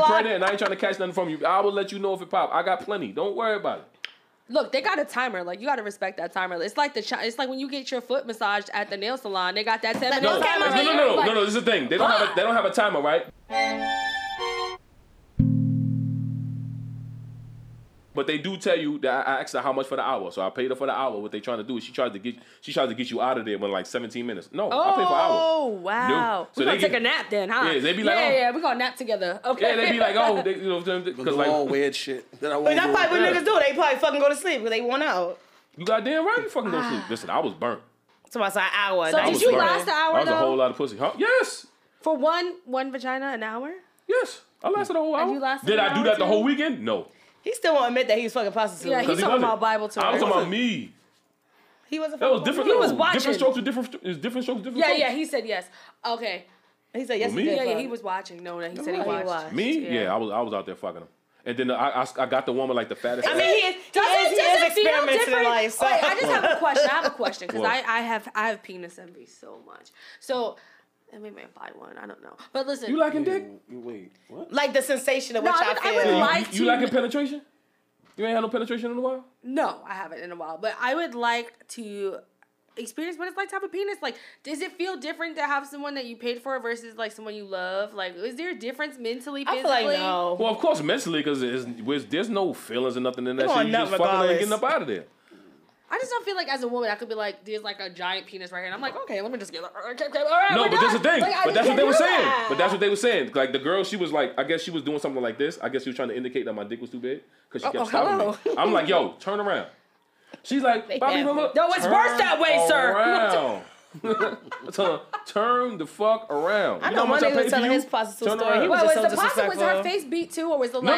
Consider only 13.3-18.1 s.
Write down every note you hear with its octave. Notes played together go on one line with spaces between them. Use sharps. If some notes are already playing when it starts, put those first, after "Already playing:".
A3 C#4 G5 B6 C7
G5 A5 A6
F#4 A#4 C6
A#2 D#3 A3 C4